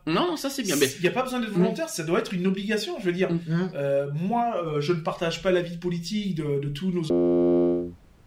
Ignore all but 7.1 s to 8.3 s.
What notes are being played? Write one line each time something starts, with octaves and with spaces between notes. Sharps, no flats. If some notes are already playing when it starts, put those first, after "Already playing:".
Already playing: F2